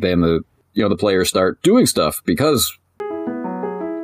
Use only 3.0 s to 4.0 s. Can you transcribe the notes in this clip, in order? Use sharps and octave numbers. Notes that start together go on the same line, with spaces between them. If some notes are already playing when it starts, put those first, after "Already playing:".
Already playing: G#4
E4
B3
F#3
G#4
E4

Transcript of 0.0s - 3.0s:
then the you know the players start doing stuff because